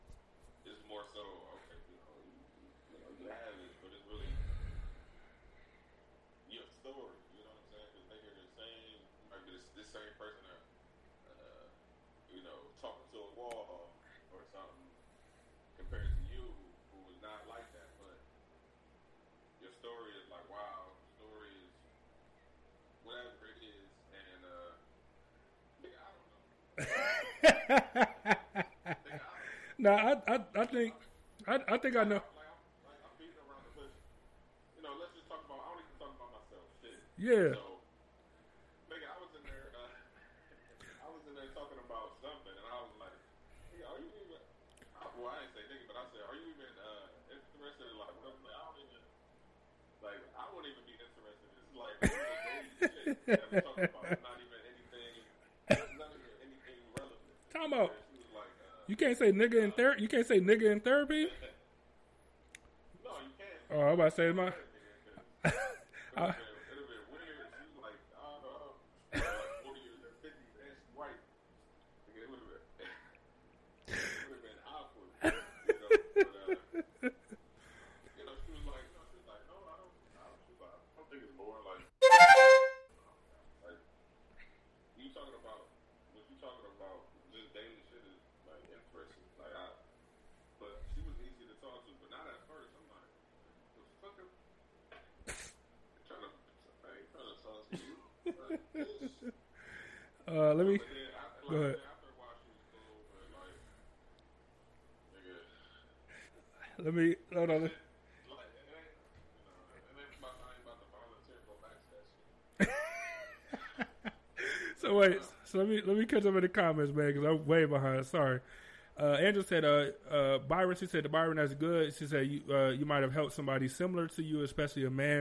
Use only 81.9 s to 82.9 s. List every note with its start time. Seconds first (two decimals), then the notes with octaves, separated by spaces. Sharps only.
82.02 C5
82.11 A5
82.19 F5
82.28 G5
82.36 C5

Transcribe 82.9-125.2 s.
uh, let me go ahead. Let me hold on. so wait, so let me let me catch up in the comments, man, because I'm way behind. Sorry. Uh, Angela said, uh, uh, Byron, she said, "The Byron, that's good. She said, you, uh, you might have helped somebody similar to you, especially a man,